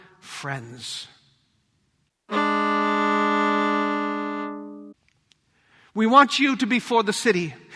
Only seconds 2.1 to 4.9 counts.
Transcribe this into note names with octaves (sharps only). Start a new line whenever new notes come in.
G#3 D4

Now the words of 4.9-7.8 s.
We want you to be for the city